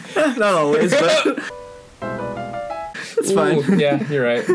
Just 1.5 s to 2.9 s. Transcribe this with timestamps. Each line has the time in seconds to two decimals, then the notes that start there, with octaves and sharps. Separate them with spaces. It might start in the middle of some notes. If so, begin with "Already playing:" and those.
Already playing: B4 D5
2.02 C2 B2 G#3 C5 E5
2.18 B4 D5
2.35 D5 F5
2.53 D5 F5
2.70 E5 G#5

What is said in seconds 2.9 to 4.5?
it's fine. Ooh, yeah, you're right.